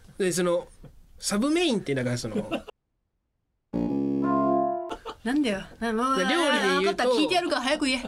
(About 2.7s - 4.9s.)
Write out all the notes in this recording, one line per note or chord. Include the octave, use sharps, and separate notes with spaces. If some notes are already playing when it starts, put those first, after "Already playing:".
A#1 G#5
C#2
E4 F4 F5